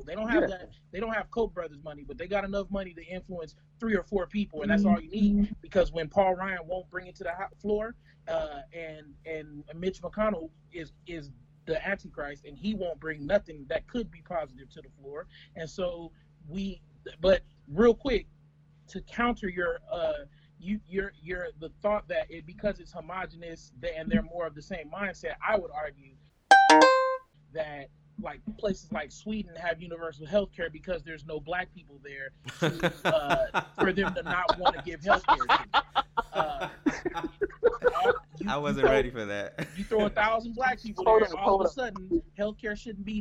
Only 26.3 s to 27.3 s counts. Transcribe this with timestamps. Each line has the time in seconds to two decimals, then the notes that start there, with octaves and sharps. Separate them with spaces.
26.51 G5
26.70 D#3
26.81 C5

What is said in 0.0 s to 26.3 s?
They don't have Yeah. that. They don't have Koch brothers money, but they got enough money to influence three or four people, and that's all you need. Because when Paul Ryan won't bring it to the floor, uh, and and Mitch McConnell is is the Antichrist, and he won't bring nothing that could be positive to the floor, and so we, but real quick, to counter your uh you your your the thought that it because it's homogenous and they're more of the same mindset, I would argue